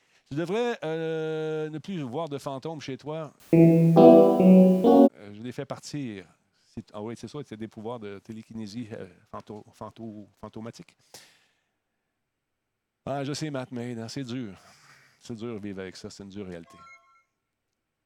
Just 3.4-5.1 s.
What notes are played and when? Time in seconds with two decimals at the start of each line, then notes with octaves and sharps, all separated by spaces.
3.53 E3
3.96 G3 B3 E4 G4
4.40 F#3
4.84 A#3 C#4 F#4